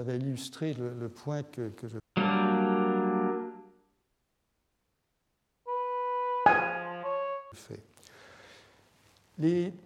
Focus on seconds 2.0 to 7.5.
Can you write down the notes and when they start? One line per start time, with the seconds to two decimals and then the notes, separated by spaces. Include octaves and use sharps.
2.17 F#3 G3 A#3 D4
5.67 B4
6.46 F3 G#5
7.04 C#5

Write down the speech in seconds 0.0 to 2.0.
va illustrer le, point que, je